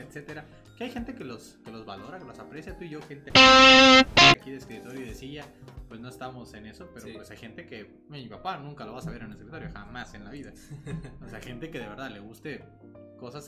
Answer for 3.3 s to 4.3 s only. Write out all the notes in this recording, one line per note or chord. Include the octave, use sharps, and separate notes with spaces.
C4
C#3 F4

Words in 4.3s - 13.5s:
aquí de escritorio y de silla, pues no estamos en eso, pero Sí. pues hay gente que, mi papá nunca lo vas a ver en el escritorio, jamás en la vida. O sea, gente que de verdad le guste cosas